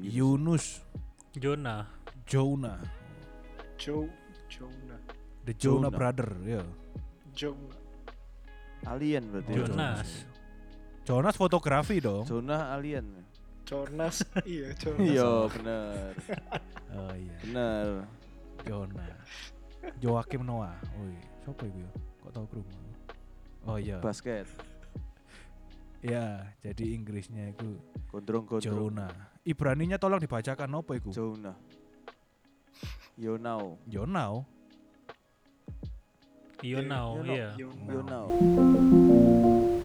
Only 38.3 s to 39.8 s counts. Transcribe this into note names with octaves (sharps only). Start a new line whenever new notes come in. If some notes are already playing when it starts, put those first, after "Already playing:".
Already playing: F4
F3
C4
C4
F3
A#2
F4
F4
F4